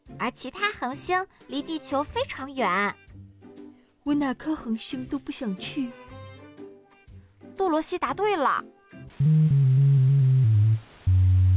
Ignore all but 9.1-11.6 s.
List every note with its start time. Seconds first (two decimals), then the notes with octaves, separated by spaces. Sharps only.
9.20 C#3
9.26 D#3
9.50 C#3
9.64 C3
9.78 C#3
9.98 C3
10.09 C#3
10.21 C3
10.44 A2
10.55 G#2
10.63 A2
11.07 F#2